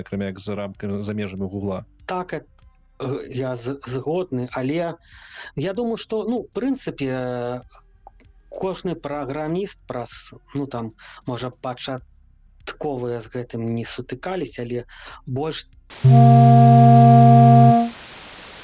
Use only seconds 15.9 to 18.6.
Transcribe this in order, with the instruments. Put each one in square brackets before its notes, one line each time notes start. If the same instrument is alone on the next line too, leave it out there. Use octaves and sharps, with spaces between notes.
[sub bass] C3 [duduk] A#3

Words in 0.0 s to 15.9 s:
акрамя як за рамкамі за межамі гугла. Так это я згодны але я думаю что ну прынцыпе кожны праграміст праз ну там можа пачатковыя з гэтым не сутыкались але больш